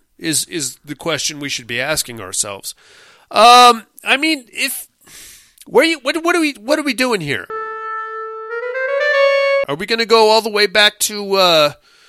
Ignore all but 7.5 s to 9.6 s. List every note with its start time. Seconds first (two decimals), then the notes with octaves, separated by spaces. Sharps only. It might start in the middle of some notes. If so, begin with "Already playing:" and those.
Already playing: A4
8.50 A#4
8.62 B4
8.74 C5
8.88 C#5
9.00 D5
9.13 C#5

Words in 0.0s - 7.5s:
Is is the question we should be asking ourselves? Um, I mean, if where you what what are we what are we doing here?